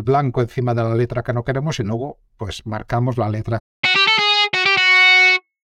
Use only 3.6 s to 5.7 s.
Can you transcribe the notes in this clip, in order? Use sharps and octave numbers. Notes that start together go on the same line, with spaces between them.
F#4
G4
A4
G#4
F#4
G4
F#4